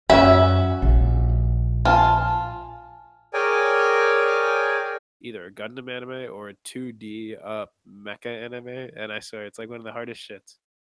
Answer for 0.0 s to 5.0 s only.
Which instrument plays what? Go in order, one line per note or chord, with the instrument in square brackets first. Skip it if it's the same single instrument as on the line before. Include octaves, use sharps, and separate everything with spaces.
[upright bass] F#2 [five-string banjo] C#4 F#4 E5
[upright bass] A#1
[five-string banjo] F4 [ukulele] G#5 A5
[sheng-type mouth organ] G#4 A#4 C#5 D5 G5 G#5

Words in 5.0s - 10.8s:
either a Gundam anime or a 2D uh mecha anime and I swear it's like one of the hardest shits